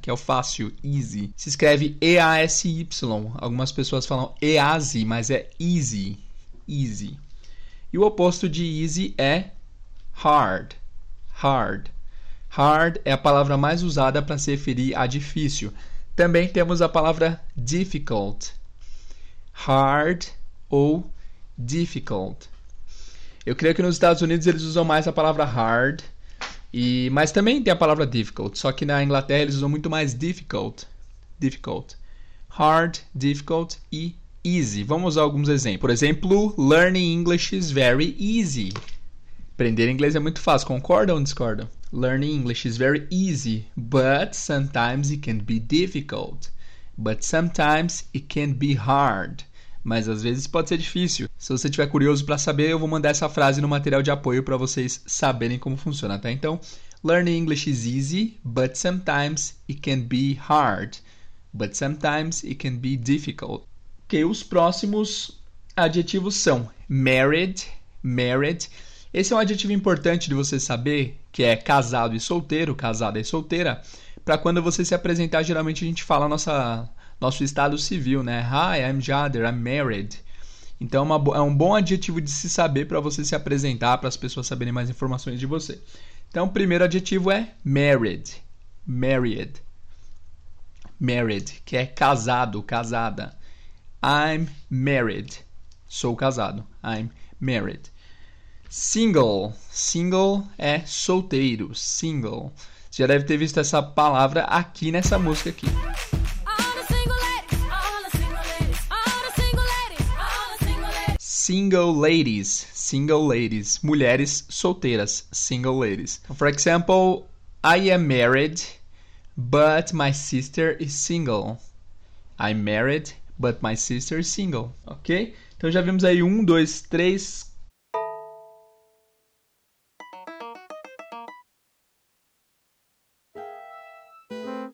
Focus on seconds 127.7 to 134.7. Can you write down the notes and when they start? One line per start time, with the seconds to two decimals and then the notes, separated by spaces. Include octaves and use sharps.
127.94 A4 E5 A5 B5
130.00 B5
130.13 F#3
130.27 E4
130.40 A#3
130.55 F#4
130.70 D#5
130.84 C5
130.99 E5
131.12 A#3
131.28 B5
133.35 G#4 A#4 E5 F5 G5
133.70 E6
134.31 A3 G4 B4
134.43 C4 G#4 A#4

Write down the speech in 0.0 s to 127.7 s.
Que é o fácil, easy. Se escreve E-A-S-Y. Algumas pessoas falam EASY, mas é easy. Easy. E o oposto de easy é hard. Hard. Hard é a palavra mais usada para se referir a difícil. Também temos a palavra difficult. Hard ou difficult. Eu creio que nos Estados Unidos eles usam mais a palavra hard, e mas também tem a palavra difficult, só que na Inglaterra eles usam muito mais difficult. Difficult. Hard, difficult e easy. Vamos usar alguns exemplos. Por exemplo, learning English is very easy. Aprender inglês é muito fácil, concordam ou discordam? Learning English is very easy, but sometimes it can be difficult. But sometimes it can be hard. mas às vezes pode ser difícil. Se você estiver curioso para saber, eu vou mandar essa frase no material de apoio para vocês saberem como funciona, tá? Então, learning English is easy, but sometimes it can be hard. But sometimes it can be difficult. Ok, os próximos adjetivos são married, married. Esse é um adjetivo importante de você saber, que é casado e solteiro, casada e solteira, para quando você se apresentar, geralmente a gente fala nossa nosso estado civil, né? Hi, I'm Jader, I'm married. Então é, uma, é um bom adjetivo de se saber para você se apresentar, para as pessoas saberem mais informações de você. Então o primeiro adjetivo é married. Married. Married, que é casado, casada. I'm married. Sou casado. I'm married. Single. Single é solteiro. Single. Você já deve ter visto essa palavra aqui nessa música aqui. single ladies, single ladies, mulheres solteiras, single ladies. For example, I am married, but my sister is single. I'm married, but my sister is single. Ok? Então já vimos aí um, dois, três,